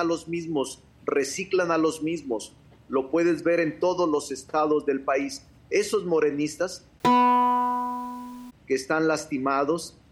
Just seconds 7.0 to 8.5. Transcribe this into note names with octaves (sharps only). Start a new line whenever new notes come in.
B3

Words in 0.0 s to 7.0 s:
los mismos, reciclan a los mismos. Lo puedes ver en todos los estados del país. Esos morenistas